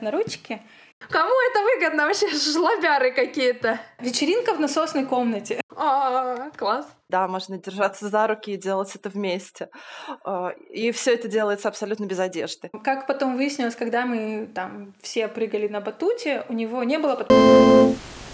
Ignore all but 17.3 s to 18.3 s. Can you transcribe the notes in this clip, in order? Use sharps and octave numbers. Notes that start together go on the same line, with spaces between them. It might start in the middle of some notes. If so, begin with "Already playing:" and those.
Already playing: A#2 A3 C4 C5